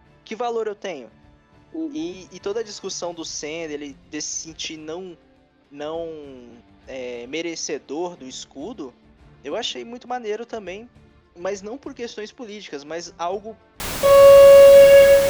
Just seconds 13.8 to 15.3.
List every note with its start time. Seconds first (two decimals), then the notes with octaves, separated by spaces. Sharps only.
14.03 C#5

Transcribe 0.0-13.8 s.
que valor eu tenho? E, e, toda a discussão do Sam, ele de se sentir não, não é, merecedor do escudo, eu achei muito maneiro também, mas não por questões políticas, mas algo